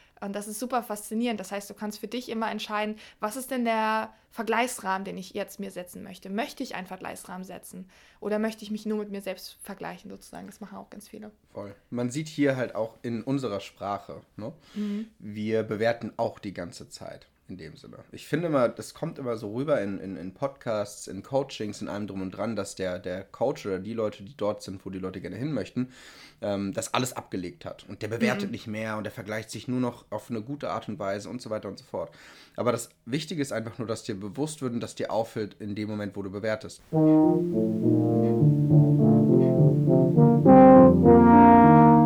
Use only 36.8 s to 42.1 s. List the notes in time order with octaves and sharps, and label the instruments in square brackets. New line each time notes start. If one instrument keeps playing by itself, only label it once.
[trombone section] D#3 [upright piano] D#4
[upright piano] F3
[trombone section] A2 [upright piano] A3
[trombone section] A#2 [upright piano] D#4
[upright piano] A3
D3
[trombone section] A2 [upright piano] D3
[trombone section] A#2 [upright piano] A3
[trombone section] C3 [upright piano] F3
[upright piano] D3
[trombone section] C3 [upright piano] F3
[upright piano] D3 [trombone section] A#3
[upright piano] G3 [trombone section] C4
[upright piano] F2
[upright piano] F2 [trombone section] A#3
[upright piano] D4
D#3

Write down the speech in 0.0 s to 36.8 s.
Und das ist super faszinierend. Das heißt, du kannst für dich immer entscheiden, was ist denn der Vergleichsrahmen, den ich jetzt mir setzen möchte? Möchte ich einen Vergleichsrahmen setzen? Oder möchte ich mich nur mit mir selbst vergleichen, sozusagen? Das machen auch ganz viele. Voll. Man sieht hier halt auch in unserer Sprache, ne? Mhm. wir bewerten auch die ganze Zeit in dem Sinne. Ich finde immer, das kommt immer so rüber in, in, in Podcasts, in Coachings, in allem drum und dran, dass der, der Coach oder die Leute, die dort sind, wo die Leute gerne hin möchten, ähm, das alles abgelegt hat. Und der bewertet mhm. nicht mehr und der vergleicht sich nur noch auf eine gute Art und Weise und so weiter und so fort. Aber das Wichtige ist einfach nur, dass dir bewusst wird und dass dir auffällt in dem Moment, wo du bewertest.